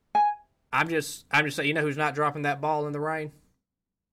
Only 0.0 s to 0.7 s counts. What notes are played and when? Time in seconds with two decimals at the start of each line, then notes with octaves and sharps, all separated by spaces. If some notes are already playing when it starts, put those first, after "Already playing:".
0.15 G#5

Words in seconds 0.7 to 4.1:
I'm just I'm just saying. You know who's not dropping that ball in the rain?